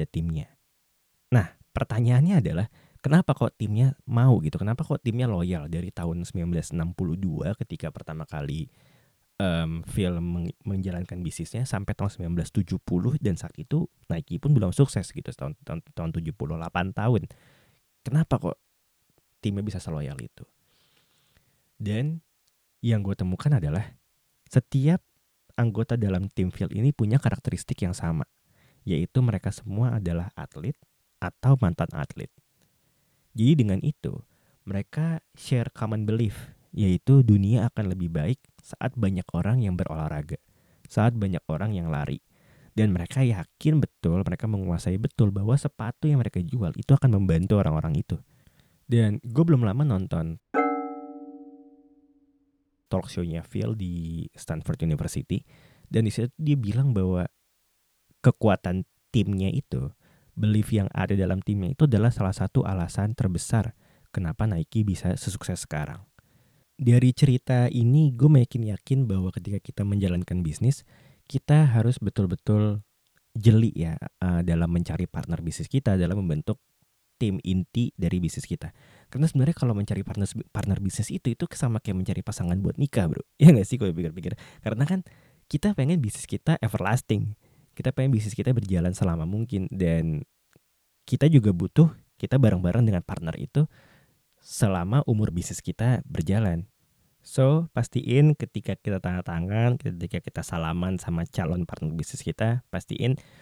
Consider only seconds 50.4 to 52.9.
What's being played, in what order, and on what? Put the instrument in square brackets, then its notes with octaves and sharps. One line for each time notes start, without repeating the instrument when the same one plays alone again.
[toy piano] C#4 D4 A#4 D5 F#5